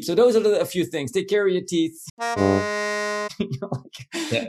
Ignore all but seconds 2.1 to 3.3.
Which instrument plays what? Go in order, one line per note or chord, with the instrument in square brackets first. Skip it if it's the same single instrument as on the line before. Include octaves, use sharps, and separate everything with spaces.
[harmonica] A#3
[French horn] G2 [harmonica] G#3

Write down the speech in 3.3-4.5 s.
you, know, like, yeah.